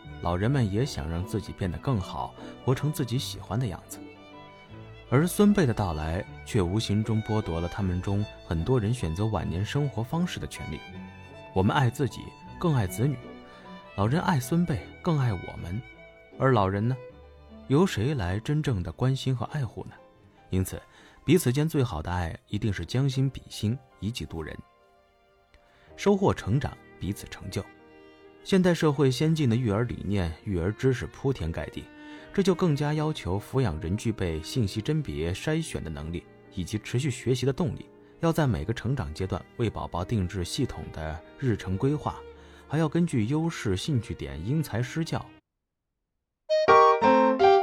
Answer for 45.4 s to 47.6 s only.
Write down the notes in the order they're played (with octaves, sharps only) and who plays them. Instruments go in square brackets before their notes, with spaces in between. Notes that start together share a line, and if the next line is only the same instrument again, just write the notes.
[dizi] D#5
[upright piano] G4 A#4 D#5 [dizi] C#6
[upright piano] A3 C4 [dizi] A#5
[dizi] G4 [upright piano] F5 G5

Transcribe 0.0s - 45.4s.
老人们也想让自己变得更好，活成自己喜欢的样子。而孙辈的到来，却无形中剥夺了他们中很多人选择晚年生活方式的权利。我们爱自己，更爱子女；老人爱孙辈，更爱我们。而老人呢，由谁来真正的关心和爱护呢？因此，彼此间最好的爱，一定是将心比心，以己度人，收获成长。彼此成就，现代社会先进的育儿理念、育儿知识铺天盖地，这就更加要求抚养人具备信息甄别、筛选的能力，以及持续学习的动力。要在每个成长阶段为宝宝定制系统的日程规划，还要根据优势、兴趣点因材施教，